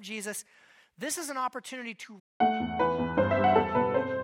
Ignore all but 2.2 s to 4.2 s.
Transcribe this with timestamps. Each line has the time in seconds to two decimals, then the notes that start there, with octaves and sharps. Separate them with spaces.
2.40 A3 F#5
2.60 E2
2.79 E3 B4
2.98 E2
3.17 G2 C5
3.31 E5
3.37 G3
3.44 F#5
3.55 E2 A4
3.75 B2 B4
3.94 C4 C5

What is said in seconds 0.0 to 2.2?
Jesus, this is an opportunity to